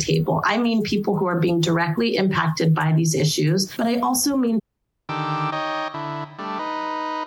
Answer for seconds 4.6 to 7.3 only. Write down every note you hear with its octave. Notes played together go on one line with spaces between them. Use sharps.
D3 D#3 G4 D6 E6
D#4 C#5 D#5 G5
D3 E4
G3 A3 D4
D#4 B4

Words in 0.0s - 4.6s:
table. I mean people who are being directly impacted by these issues, but I also mean